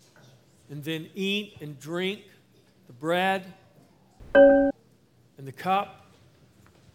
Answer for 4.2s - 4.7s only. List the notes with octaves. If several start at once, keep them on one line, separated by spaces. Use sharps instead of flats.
C#4 C#5
C#4